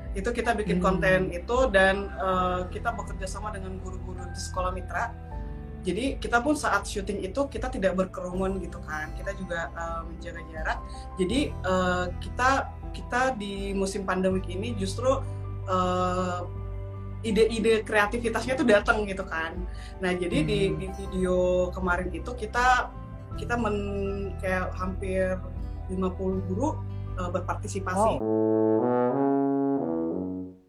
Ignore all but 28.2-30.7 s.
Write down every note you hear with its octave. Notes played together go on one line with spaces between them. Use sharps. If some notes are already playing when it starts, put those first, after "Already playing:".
Already playing: A2
B2
C#3
E2
F#2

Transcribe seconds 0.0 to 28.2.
Itu kita bikin hmm. konten itu dan uh, kita bekerja sama dengan guru-guru di sekolah mitra. Jadi kita pun saat syuting itu kita tidak berkerumun gitu kan. Kita juga uh, menjaga jarak. Jadi uh, kita kita di musim pandemik ini justru uh, ide-ide kreativitasnya tuh datang gitu kan. Nah jadi hmm. di, di video kemarin itu kita kita men kayak hampir 50 guru uh, berpartisipasi.